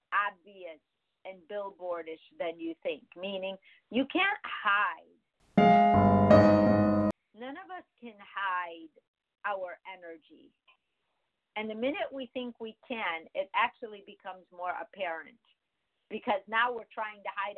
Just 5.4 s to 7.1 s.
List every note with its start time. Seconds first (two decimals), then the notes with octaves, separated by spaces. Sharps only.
5.57 G#3 F5
5.94 G1
6.30 G#2 D#5
6.66 G#2